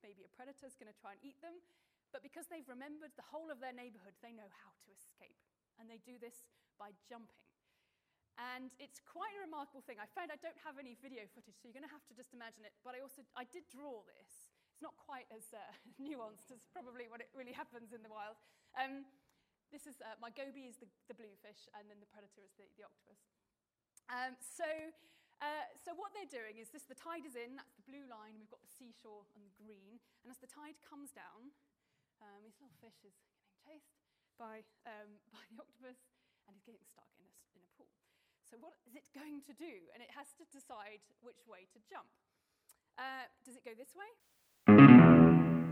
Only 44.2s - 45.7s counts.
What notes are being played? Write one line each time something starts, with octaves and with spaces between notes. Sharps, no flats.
G#2
C#3
B2
E2